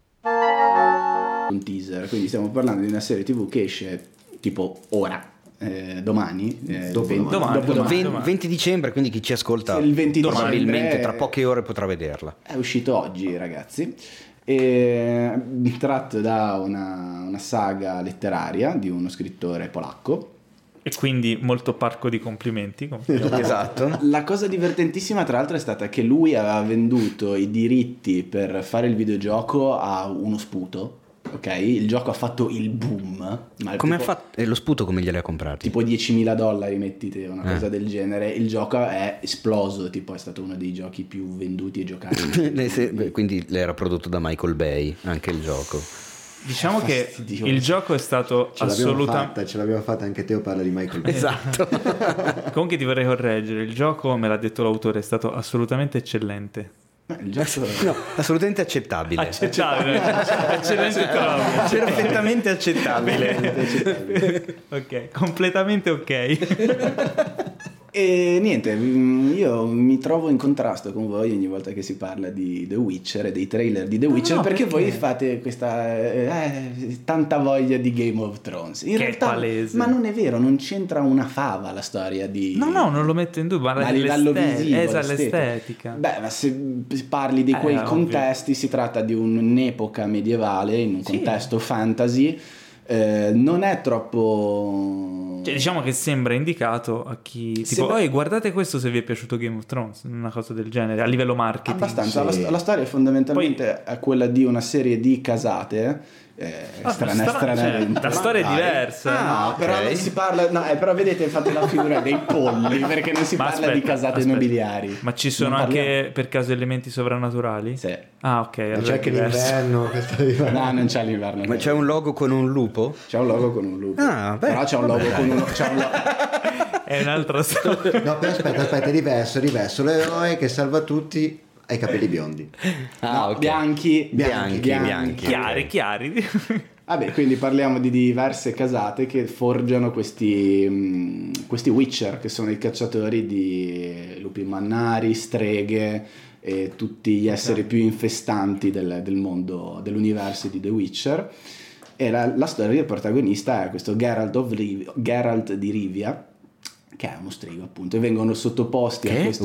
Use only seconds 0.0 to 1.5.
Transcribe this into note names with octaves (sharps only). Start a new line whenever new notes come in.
A#3 A5
B5
C#4
A#5
F#3
A5
C#4
A#3